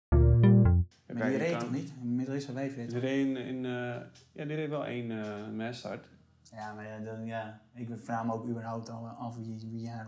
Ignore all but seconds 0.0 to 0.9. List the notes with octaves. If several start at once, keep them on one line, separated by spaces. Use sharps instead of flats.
D2 A#2
G3
F2